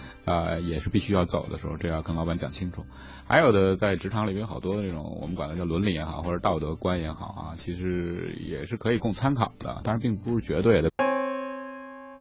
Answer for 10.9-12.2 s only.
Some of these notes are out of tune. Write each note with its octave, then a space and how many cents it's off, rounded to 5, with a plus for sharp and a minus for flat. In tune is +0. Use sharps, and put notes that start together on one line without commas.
C4 +0 C#5 -15 G#5 +0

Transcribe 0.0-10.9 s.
呃，也是必须要走的时候，这要跟老板讲清楚。还有的在职场里面有好多的这种我们管它叫伦理也好，或者道德观也好啊，其实也是可以供参考的，但是并不是绝对的。